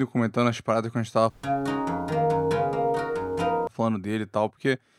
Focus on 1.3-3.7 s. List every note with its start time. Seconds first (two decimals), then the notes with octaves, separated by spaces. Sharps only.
1.43 C#3
1.65 G#3 D#4 F#4
1.87 F2
2.08 D#3 A#3
2.30 F#2
2.51 C#3 G#3 B3 F4
2.73 A#3
2.94 D#4 F#4 A#4
3.15 F#2
3.37 F3 B3 D#4 A#4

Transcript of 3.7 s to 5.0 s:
falando dele e tal, porque